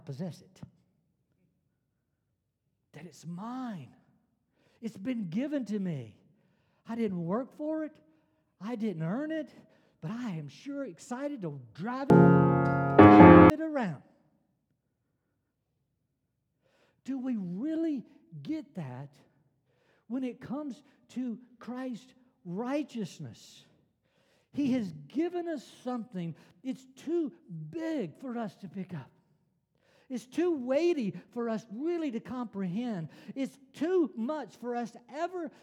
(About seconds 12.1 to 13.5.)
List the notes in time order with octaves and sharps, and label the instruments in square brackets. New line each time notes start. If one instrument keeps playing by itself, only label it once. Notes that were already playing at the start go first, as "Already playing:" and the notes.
Already playing: [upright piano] C#3 [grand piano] F3 A#3 G#4
[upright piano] G#2 G#3
F2 F3